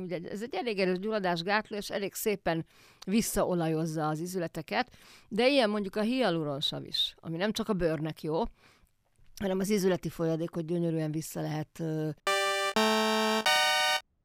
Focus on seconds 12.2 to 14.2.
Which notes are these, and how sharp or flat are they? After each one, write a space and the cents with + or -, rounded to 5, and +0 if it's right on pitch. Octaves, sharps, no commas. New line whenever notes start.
G4 +0 D5 +10
A3 -15 G5 +0 A#5 -10
D#5 -45 F#5 +25 A#5 +0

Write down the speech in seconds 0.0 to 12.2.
Ugye ez egy elég erős gyulladásgátló, és elég szépen visszaolajozza az izületeket, de ilyen mondjuk a hialuronsav is, ami nem csak a bőrnek jó, hanem az izületi folyadékot gyönyörűen vissza lehet